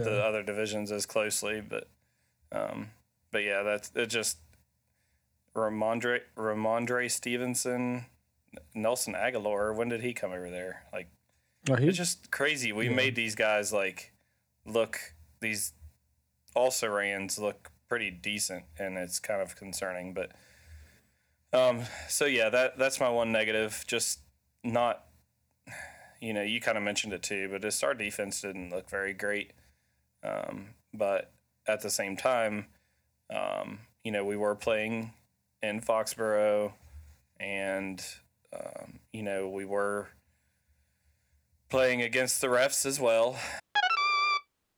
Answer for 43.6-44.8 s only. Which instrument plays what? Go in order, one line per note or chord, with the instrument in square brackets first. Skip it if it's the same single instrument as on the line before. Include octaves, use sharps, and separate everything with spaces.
[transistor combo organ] G#5
F#5
E6
D6